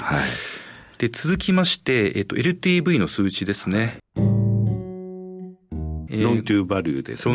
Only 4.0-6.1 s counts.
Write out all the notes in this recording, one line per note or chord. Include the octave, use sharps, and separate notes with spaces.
C#2 A2 G3
F#3
D#2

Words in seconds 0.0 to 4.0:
はい で、続きまして、えっと、LTV の数値ですね。